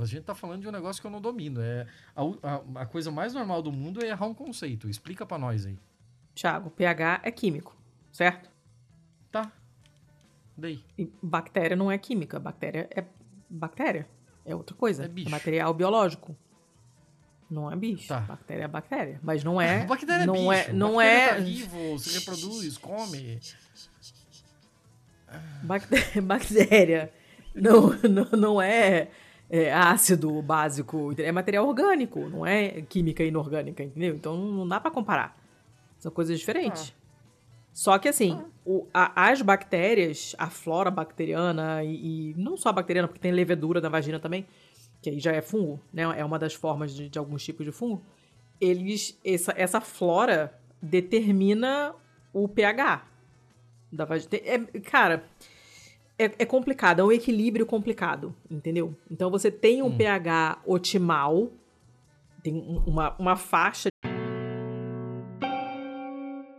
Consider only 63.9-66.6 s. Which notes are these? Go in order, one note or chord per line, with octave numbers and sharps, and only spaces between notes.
B2 F#3 A3
C#4 C5 G5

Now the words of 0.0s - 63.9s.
gente tá falando de um negócio que eu não domino. É, a, a, a coisa mais normal do mundo é errar um conceito. Explica para nós aí. Tiago, pH é químico, certo? Tá. Daí. E bactéria não é química. Bactéria é bactéria. É outra coisa. É bicho. É material biológico. Não é bicho. Tá. Bactéria é bactéria. Mas não é. bactéria é não é bicho. É, não bactéria é. Tá vivo, se reproduz, come. Bactéria, bactéria não, não, não é, é, ácido básico, é material orgânico, não é química inorgânica, entendeu? Então não dá para comparar. São coisas diferentes. Ah. Só que assim, ah. o, a, as bactérias, a flora bacteriana e, e, não só a bacteriana, porque tem levedura na vagina também, que aí já é fungo, né? É uma das formas de, de alguns tipos de fungo. Eles, essa, essa flora determina o pH da vagina. É, cara, é, é, complicado, é um equilíbrio complicado, entendeu? Então você tem um hum. pH otimal, tem uma, uma faixa